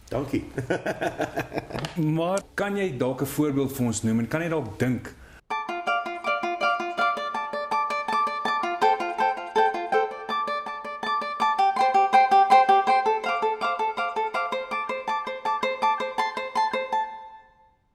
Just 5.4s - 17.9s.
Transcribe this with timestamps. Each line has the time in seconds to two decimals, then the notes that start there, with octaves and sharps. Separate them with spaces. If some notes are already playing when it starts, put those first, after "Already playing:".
5.50 A5 D6
5.69 F4
5.87 D5 F5 D6
6.06 F4
6.24 D5 F5 D6
6.43 F4
6.61 D5 F5 D6
6.80 F4
6.98 D5 F5 D6
7.17 D5
7.34 A5 D6
7.53 D5
7.71 A5 D6
7.90 D5
8.08 A5 D6
8.27 D5
8.45 A5 D6
8.63 F4
8.82 A4 C5 G5
9.00 F4
9.18 A4 C5 G5
9.37 F4
9.56 A4 C5 G5
9.74 F4
9.92 A4 C5 G5
10.11 D5
10.29 A5 D6
10.47 D5
10.66 A5 D6
10.84 D5
11.03 A5 D6
11.21 D5
11.40 A5 D6
11.59 G4
11.76 C5 G5 C6
11.94 G4
12.13 C5 G5 C6
12.31 G4
12.50 C5 G5 C6
12.69 G4
12.87 C5 G5 C6
13.06 A4
13.24 C5 F5 D6
13.42 A4
13.61 C5 F5 D6
13.79 A4
13.97 C5 F5 D6
14.16 A4
14.34 C5 F5 D6
14.52 C5
14.71 A5 D6
14.89 C5
15.08 A5 D6
15.27 C5
15.45 A5 D6
15.63 C5
15.82 A5 D6
16.00 C5
16.18 A5 C6
16.37 C5
16.55 A5 C6
16.73 C5
16.92 A5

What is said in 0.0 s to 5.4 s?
Dankie. maar kan jy dalk 'n voorbeeld vir ons noem en kan jy dalk dink